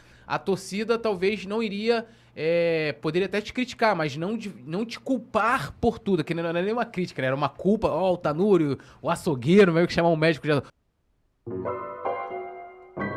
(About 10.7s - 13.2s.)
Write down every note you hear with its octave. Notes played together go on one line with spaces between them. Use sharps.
F#2 A#2
B4 D5 B5 C6 D#6 E6
B4 C#5 F5 G5 C6
F#4 F5
G1 C2 G#2 C#6 G6 B6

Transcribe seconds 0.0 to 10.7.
A torcida talvez não iria. é, poderia até te criticar, mas não, de- não te culpar por tudo. Que não era nem uma crítica, né? era uma culpa. Ó, o Tanúrio, o açougueiro, meio que chamar um médico já.